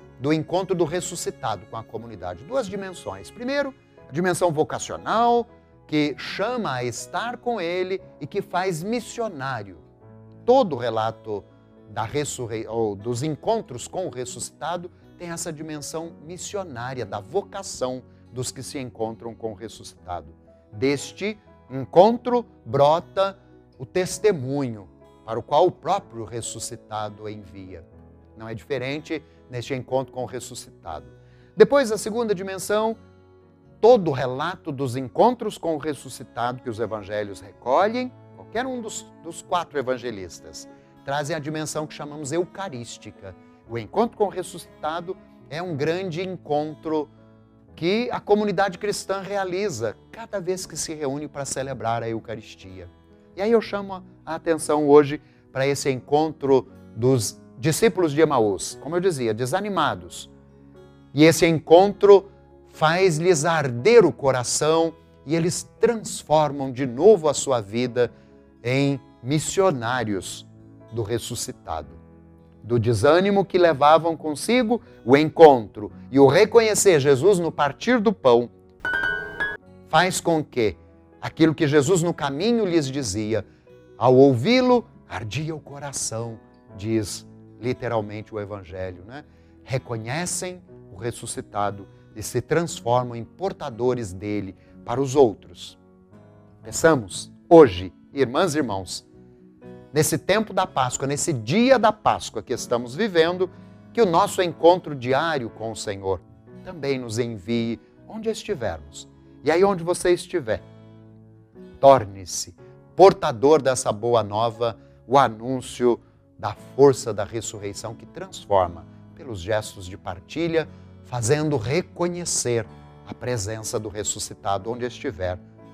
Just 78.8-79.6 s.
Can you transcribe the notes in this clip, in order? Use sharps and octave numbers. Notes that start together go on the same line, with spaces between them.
F#6
G6
F#6
G#6